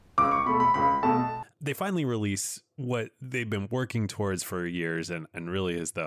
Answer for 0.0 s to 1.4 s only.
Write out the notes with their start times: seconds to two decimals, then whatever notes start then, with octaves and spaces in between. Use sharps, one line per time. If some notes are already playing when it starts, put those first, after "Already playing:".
0.18 C#2 D6
0.31 C#6
0.46 B2 A3 B5
0.60 B5
0.74 C#2 B5
1.03 B2 A3 A5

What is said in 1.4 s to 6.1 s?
they finally release what they've been working towards for years, and and really is the